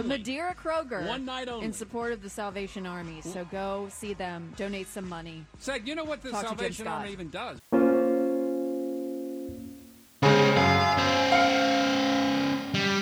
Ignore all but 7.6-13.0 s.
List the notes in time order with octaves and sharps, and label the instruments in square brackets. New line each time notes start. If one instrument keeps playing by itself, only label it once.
[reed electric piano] A#3 C#4 F4 C5
[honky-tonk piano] C#3 G#3 [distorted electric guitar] C#4 C5
[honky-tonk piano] F#2 [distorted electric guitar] F5
[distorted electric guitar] C#4 C5
[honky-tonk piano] F5 C#7
[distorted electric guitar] G3